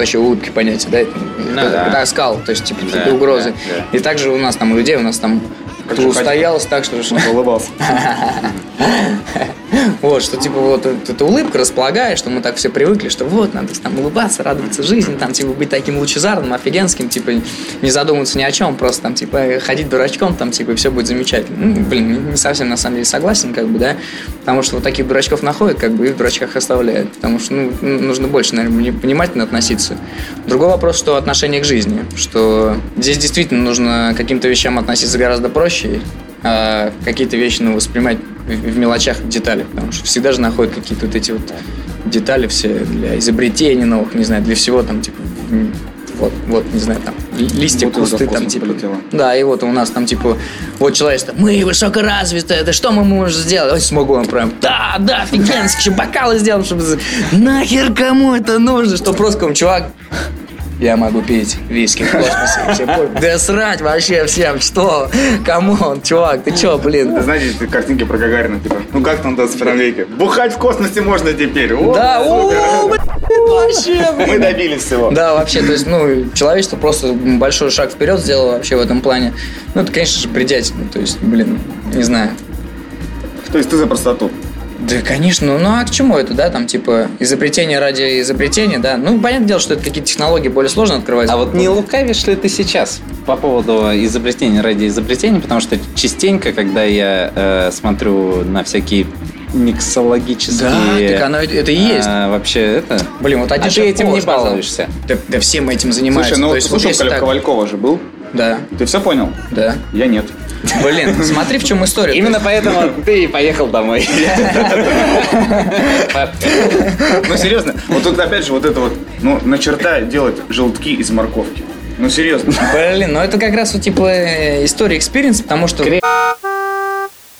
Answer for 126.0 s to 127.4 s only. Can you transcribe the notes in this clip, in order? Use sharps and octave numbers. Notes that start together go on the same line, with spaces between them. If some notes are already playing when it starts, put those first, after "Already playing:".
A#4 F#5 D#6
G4